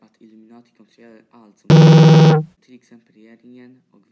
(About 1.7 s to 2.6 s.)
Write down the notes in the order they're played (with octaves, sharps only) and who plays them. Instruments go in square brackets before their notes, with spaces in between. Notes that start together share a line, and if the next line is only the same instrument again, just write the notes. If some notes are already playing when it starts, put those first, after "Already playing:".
Already playing: [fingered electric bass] D#3 F3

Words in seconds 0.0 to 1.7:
att Illuminati kontrollerar allt som